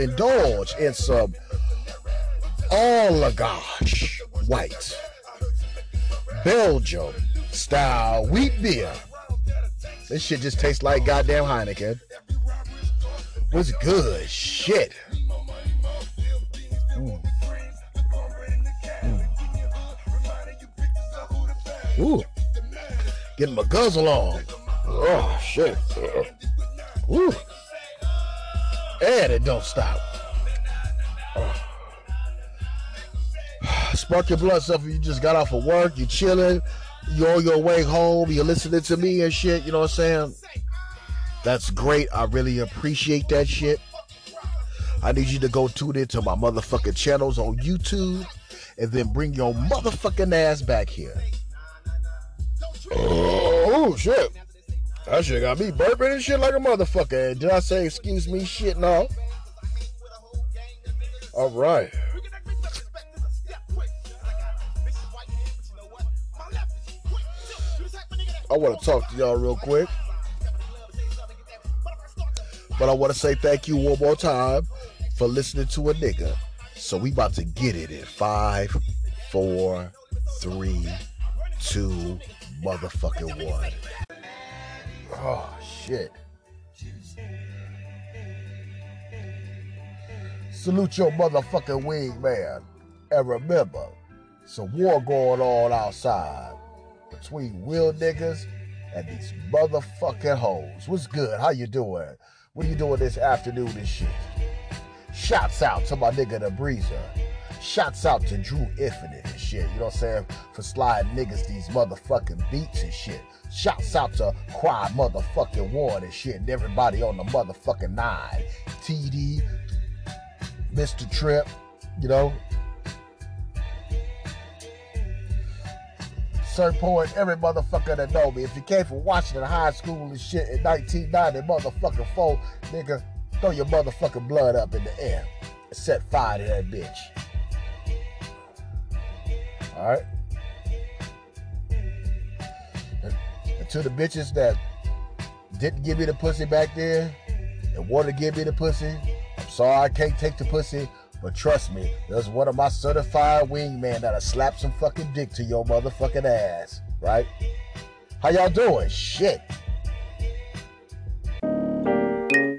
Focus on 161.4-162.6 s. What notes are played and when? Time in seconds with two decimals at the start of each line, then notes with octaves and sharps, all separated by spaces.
161.43 D1 D#4
161.85 A#3 G4 D5
162.30 C#3 A#6 D#7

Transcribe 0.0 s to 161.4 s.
indulge in some Allagash white Belgium style wheat beer. This shit just tastes like goddamn Heineken. What's good? Shit. Mm. Ooh. Getting my guzzle on. Oh, shit. Ooh. And it don't stop. Spark your blood stuff. You just got off of work. You chilling. You're on your way home. You're listening to me and shit. You know what I'm saying? That's great. I really appreciate that shit. I need you to go tune into my motherfucking channels on YouTube and then bring your motherfucking ass back here. Oh, shit. That shit got me burping and shit like a motherfucker. Did I say excuse me? Shit, no. All right. I want to talk to y'all real quick. But I want to say thank you one more time for listening to a nigga. So we about to get it in five, four, three, two, motherfucking one. Oh shit. Salute your motherfucking wing man. And remember, it's a war going on outside between real niggas and these motherfucking hoes. What's good? How you doing? What are you doing this afternoon and shit? Shouts out to my nigga the Breezer. Shouts out to Drew Infinite and shit. You know what I'm saying? For sliding niggas these motherfucking beats and shit. Shouts out to Cry motherfucking One and shit. And everybody on the motherfucking nine. TD, Mr. Trip, you know, point, every motherfucker that know me. If you came from Washington High School and shit in 1990, motherfucking four, nigga, throw your motherfucking blood up in the air and set fire to that bitch. Alright? And, to the bitches that didn't give me the pussy back there and wanted to give me the pussy, I'm sorry I can't take the pussy, but trust me, there's one of my certified wingman that'll slap some fucking dick to your motherfucking ass, right? How y'all doing? Shit.